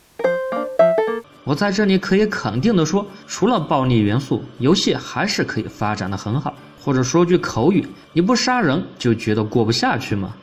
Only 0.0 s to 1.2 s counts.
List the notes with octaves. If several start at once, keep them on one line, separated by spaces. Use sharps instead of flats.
A#4
F3 C5
A#3 D4
F3 E5
A4
A#3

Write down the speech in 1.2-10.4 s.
我在这里可以肯定的说，除了暴力元素，游戏还是可以发展的很好。或者说句口语，你不杀人就觉得过不下去吗？